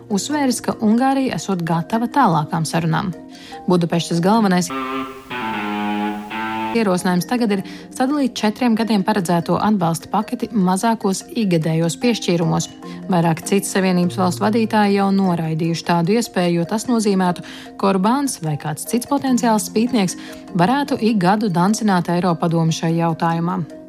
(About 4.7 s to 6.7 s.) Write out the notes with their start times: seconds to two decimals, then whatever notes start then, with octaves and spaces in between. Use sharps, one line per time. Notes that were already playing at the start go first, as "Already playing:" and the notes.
Already playing: C3
5.31 B2
5.41 A2
5.53 G#2
6.31 A2